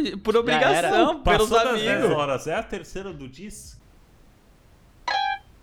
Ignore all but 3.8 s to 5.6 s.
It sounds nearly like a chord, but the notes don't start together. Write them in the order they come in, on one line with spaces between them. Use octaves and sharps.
B5 G#5 G5